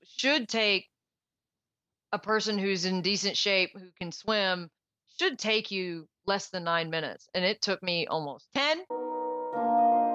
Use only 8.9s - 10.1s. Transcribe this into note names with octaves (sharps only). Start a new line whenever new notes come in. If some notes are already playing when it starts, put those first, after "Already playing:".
Already playing: F#3 B3 D#4 A#4
A#3 D4 F4 A#4
D#5
C5